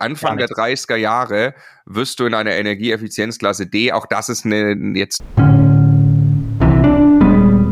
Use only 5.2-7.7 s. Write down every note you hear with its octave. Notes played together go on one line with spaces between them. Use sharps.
A2 D3 C#4
C2 C3 E3
D4
D#1 G3 G#3 B3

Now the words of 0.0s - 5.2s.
Anfang der 30er Jahre wirst du in einer Energieeffizienzklasse D, auch das ist eine, jetzt